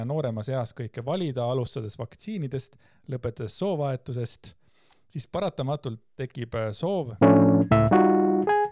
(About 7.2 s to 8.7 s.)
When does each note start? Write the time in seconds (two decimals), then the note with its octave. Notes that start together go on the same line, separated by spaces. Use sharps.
7.21 A2 F3 A3 C#4 D4
7.71 C#2 A2 E5
7.91 G3 D#4 F4 F#4
8.47 G#4 G#5